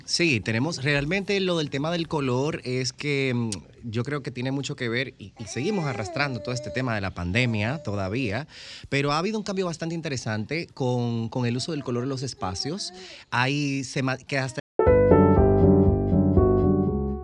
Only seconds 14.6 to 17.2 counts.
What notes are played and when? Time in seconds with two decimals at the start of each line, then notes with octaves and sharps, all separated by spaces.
14.79 A4
14.86 G1 B4
15.10 F#2 D3 G3 A4
15.36 G1 G4
15.61 F#2 D3 G3
15.86 G1
16.12 F#2 D3 G3
16.36 G1 F#4
16.61 F#2 D3 G3
16.86 C#2